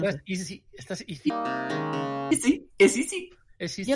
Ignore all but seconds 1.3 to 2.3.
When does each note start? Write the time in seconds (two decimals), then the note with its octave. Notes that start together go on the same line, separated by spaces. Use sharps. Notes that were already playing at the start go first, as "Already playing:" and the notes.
Already playing: G3 A#3 D#4
1.45 C3
1.70 D#3 G#3 C#4
1.93 C#3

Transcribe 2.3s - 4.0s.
Izzy, es easy. Yo